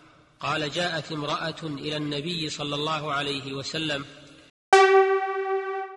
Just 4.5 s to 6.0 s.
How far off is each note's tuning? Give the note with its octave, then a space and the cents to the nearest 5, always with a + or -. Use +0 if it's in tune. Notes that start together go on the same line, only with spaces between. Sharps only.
G4 -30